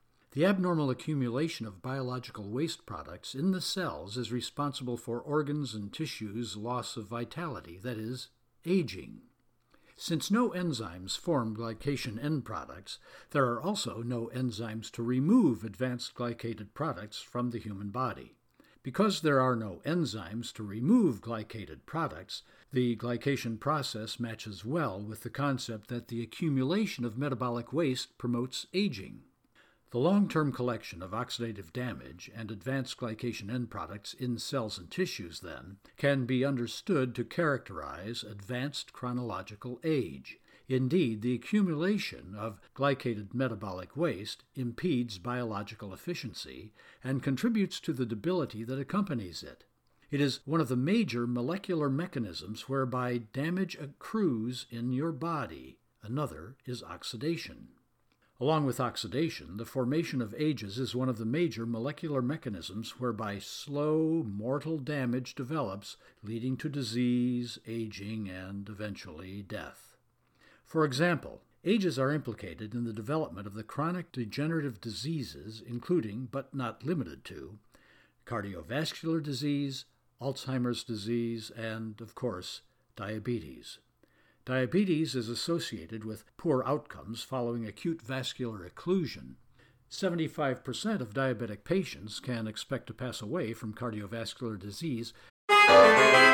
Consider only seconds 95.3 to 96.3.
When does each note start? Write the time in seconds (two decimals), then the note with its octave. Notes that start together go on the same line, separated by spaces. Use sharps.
95.50 G#4
95.67 F2 A#3 B4 D5
95.83 A3
95.97 C3 G#4
96.12 C4 E4 G#4 C5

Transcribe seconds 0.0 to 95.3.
The abnormal accumulation of biological waste products in the cells is responsible for organs and tissues' loss of vitality, that is, aging. Since no enzymes form glycation end products, there are also no enzymes to remove advanced glycated products from the human body. Because there are no enzymes to remove glycated products, the glycation process matches well with the concept that the accumulation of metabolic waste promotes aging. The long term collection of oxidative damage and advanced glycation end products in cells and tissues, then, can be understood to characterize advanced chronological age. Indeed, the accumulation of glycated metabolic waste impedes biological efficiency and contributes to the debility that accompanies it. It is one of the major molecular mechanisms whereby damage accrues in your body. Another is oxidation. Along with oxidation, the formation of ages is one of the major molecular mechanisms whereby slow, mortal damage develops, leading to disease, aging, and eventually death. For example, ages are implicated in the development of the chronic degenerative diseases, including, but not limited to, cardiovascular disease, Alzheimer's disease, and, of course, diabetes. Diabetes is associated with poor outcomes following acute vascular occlusion. 75% of diabetic patients can expect to pass away from cardiovascular disease